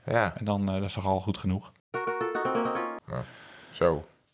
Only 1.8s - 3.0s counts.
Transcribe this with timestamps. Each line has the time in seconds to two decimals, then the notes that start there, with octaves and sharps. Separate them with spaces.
1.94 F#4 A#4
2.07 F#4 A#4
2.21 F4 A4
2.35 D#4 F#4
2.45 C4 D#4
2.55 A#3 C#4
2.65 C4 D#4
2.75 C#4 F4